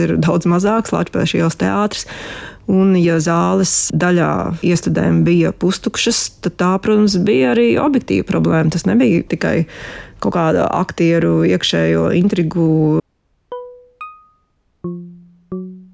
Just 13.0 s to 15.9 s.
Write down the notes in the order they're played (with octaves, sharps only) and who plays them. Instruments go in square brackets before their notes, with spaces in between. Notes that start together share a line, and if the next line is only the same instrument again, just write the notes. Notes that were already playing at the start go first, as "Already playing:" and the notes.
[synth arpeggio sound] B4
D#6
F3
F#3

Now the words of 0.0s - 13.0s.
ir daudz mazāks Latvijas ielas teātris. Un, ja zāles daļā iestudēm bija pustukšas, tad tā, protams, bija arī objektīva problēma. Tas nebija tikai kaut kāda aktieru iekšējo intrigu